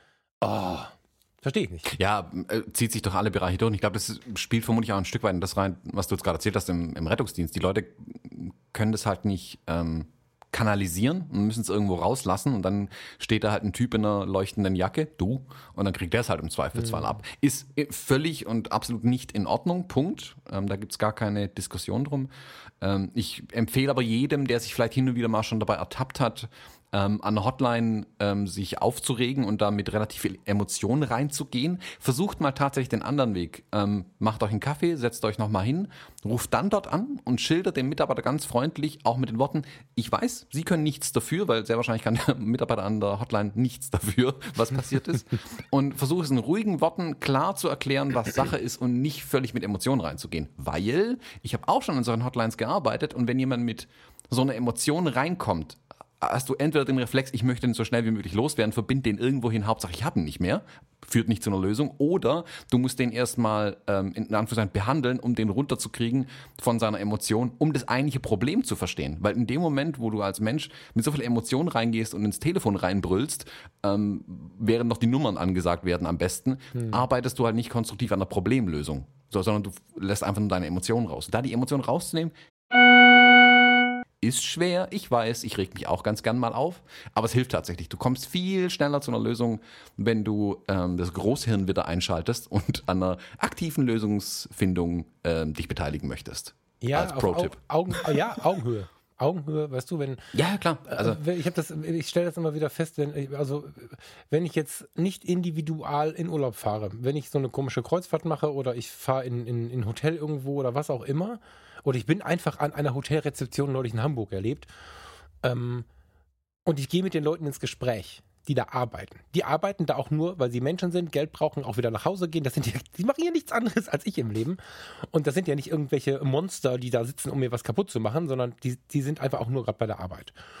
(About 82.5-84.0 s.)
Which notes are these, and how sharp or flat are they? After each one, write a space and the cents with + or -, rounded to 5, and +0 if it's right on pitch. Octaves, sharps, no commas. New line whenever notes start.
B3 -20 F#5 +0